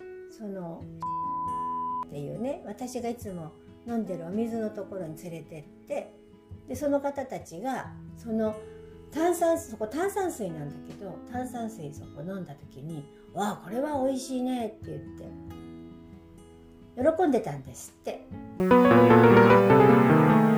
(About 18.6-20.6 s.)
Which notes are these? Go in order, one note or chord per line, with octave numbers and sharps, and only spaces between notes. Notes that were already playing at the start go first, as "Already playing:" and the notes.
Already playing: F#3
B3 B4
C#5
A#2
B4
A#2 A4
A#4
G3
A#4
G3 B4
C3 A4
G#4
A#3
D#3
A3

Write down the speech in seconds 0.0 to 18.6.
そのっていうね私がいつも飲んでるお水のところに連れてってでその方たちがその炭酸そこ炭酸水なんだけど炭酸水そこ飲んだ時に「わあこれは美味しいね」って言って喜んでたんですって